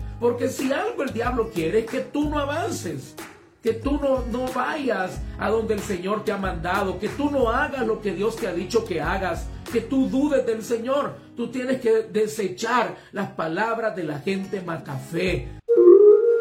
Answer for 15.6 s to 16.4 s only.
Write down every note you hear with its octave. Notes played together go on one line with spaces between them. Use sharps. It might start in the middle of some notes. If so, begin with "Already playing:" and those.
A#4
F4
G4
G#4
A#4
A#4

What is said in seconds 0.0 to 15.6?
Porque si algo el diablo quiere es que tú no avances, que tú no, no vayas a donde el Señor te ha mandado, que tú no hagas lo que Dios te ha dicho que hagas, que tú dudes del Señor. Tú tienes que desechar las palabras de la gente matafé.